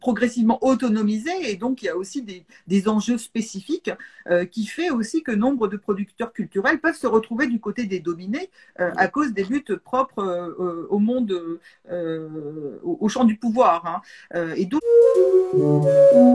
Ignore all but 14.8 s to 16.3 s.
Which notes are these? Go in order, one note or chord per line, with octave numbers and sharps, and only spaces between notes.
A#4
C5
F#4
F#4
D3
C#5
B3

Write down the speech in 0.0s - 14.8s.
progressivement autonomisés. Et donc, il y a aussi des, des enjeux spécifiques qui fait aussi que nombre de producteurs culturels peuvent se retrouver du côté des dominés à cause des luttes propres au monde, au champ du pouvoir. Hein. Euh, et d'où